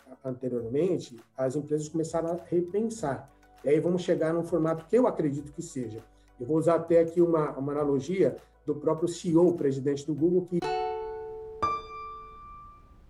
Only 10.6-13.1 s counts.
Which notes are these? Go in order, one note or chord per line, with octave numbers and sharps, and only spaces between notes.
F#4 A4
D6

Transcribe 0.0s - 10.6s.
anteriormente, as empresas começaram a repensar. E aí vamos chegar num formato que eu acredito que seja. Eu vou usar até aqui uma, uma analogia do próprio CEO, presidente do Google, que